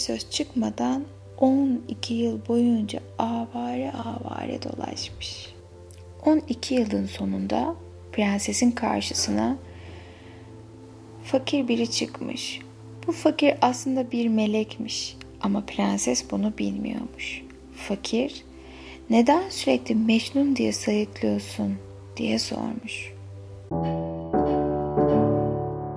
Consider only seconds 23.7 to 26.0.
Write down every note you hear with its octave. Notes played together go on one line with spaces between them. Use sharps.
E2 E3
D2 D3
D2 D3
A2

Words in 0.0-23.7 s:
söz çıkmadan 12 yıl boyunca avare avare dolaşmış. 12 yılın sonunda prensesin karşısına fakir biri çıkmış. Bu fakir aslında bir melekmiş ama prenses bunu bilmiyormuş. Fakir, neden sürekli Mecnun diye sayıklıyorsun diye sormuş.